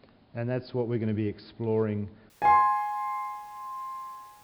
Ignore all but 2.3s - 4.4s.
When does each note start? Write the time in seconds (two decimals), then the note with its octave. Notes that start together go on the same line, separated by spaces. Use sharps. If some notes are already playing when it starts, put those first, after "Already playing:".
2.42 G#5 C6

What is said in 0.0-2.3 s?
And that's what we're going to be exploring